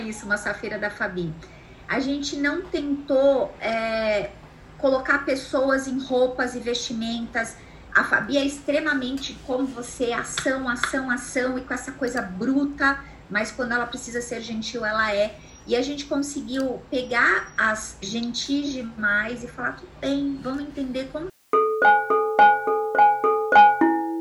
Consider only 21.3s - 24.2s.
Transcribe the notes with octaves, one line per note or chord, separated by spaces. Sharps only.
A4
C5 G#5
A4
C5 G#5
A4
C5 G#5
A4
C5 G#5
E4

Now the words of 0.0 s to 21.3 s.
isso, uma safira da Fabi. A gente não tentou é, colocar pessoas em roupas e vestimentas. A Fabi é extremamente como você, ação, ação, ação, e com essa coisa bruta, mas quando ela precisa ser gentil, ela é. E a gente conseguiu pegar as gentis demais e falar, tudo bem, vamos entender como